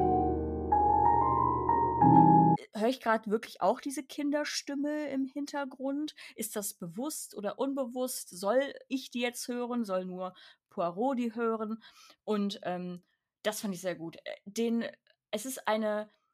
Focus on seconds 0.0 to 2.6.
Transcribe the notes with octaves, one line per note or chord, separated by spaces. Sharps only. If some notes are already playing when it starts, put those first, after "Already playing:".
Already playing: D#2 D#3 F#3 F#5 G5
G#5
A5
A#5
C6
B5
A#5
C3 E3 G3 C4 D#4 G#5
A5
G#5